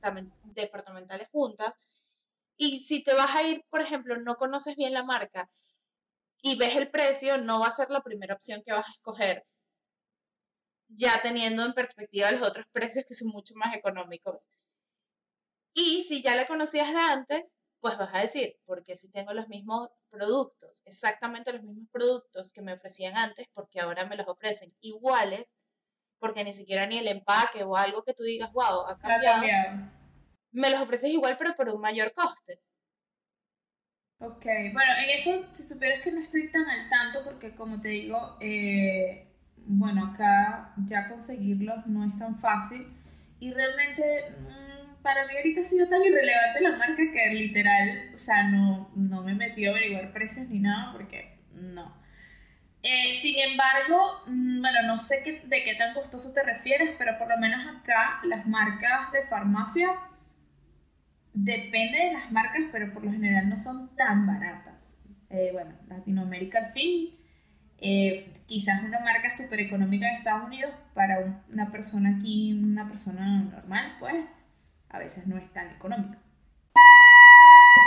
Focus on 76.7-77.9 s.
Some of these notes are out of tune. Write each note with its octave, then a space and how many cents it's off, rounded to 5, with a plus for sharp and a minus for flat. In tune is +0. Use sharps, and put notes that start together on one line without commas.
B5 -25